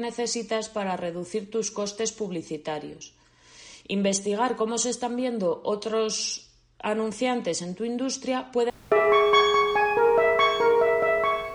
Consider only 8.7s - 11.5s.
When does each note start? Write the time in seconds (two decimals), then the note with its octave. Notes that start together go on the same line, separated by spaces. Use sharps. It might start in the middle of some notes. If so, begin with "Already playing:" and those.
8.92 G#4 E5
9.12 C#6
9.33 C#6
9.54 C#6
9.76 G#5
9.97 A#4
10.18 E5
10.39 C#6
10.60 A#4
10.81 E5
11.02 E5
11.24 C#6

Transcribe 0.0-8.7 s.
necesitas para reducir tus costes publicitarios. Investigar cómo se están viendo otros anunciantes en tu industria puede